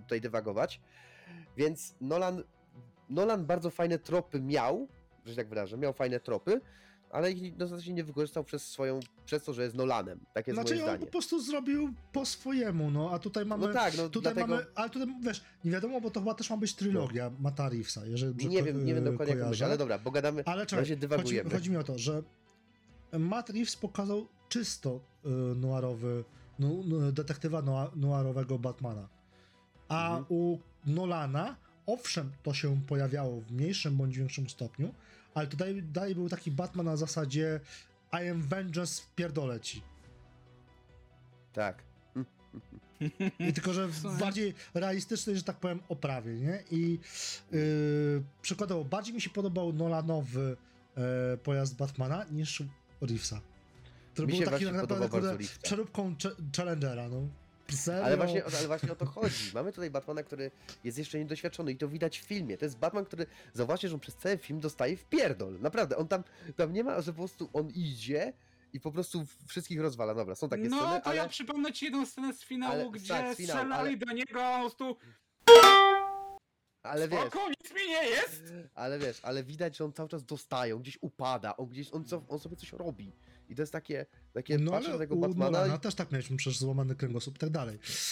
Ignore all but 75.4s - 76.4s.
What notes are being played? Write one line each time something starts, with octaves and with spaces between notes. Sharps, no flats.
A#4
E5
G4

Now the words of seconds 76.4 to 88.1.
ale wiesz, spoko, nic mi nie jest! ale wiesz, ale widać, że on cały czas dostaje, on gdzieś upada, on gdzieś, on, co, on sobie coś robi. I to jest takie, takie No patrzę ale tego u Batmana i... też tak mieliśmy przecież złamany kręgosłup i tak dalej.